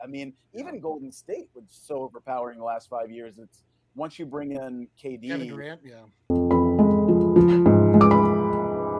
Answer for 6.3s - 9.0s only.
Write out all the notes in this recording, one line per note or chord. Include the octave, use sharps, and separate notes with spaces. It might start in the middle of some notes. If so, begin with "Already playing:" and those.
Already playing: F2 F3
F2 B5
G#3
F3
F3
G#2
G#3
D6
B5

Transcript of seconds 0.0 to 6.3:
I mean, even Golden State was so overpowering the last five years. It's once you bring in KD. Kevin Durant, yeah.